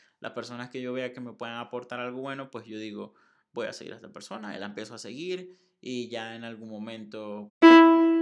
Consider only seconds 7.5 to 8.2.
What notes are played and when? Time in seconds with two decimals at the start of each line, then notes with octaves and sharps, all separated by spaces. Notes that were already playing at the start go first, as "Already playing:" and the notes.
7.63 E4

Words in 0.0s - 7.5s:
las personas que yo vea que me puedan aportar algo bueno, pues yo digo, voy a seguir a esta persona, la empiezo a seguir y ya en algún momento,